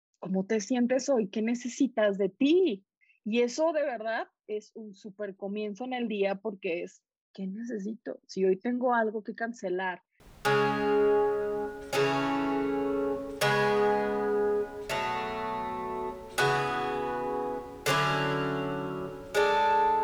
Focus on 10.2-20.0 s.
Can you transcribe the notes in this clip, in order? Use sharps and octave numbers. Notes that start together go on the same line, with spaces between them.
C#3 G#3 C#4
C#3 E3 A3 C#4
C#3 G#3 B3
B2 F#3 A3
C#3 E3 B3 F#4
D3 F#3 C#4 E4
G#3 D4 A4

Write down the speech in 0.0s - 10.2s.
¿Cómo te sientes hoy? ¿Qué necesitas de ti? Y eso de verdad es un súper comienzo en el día porque es, ¿qué necesito? Si hoy tengo algo que cancelar,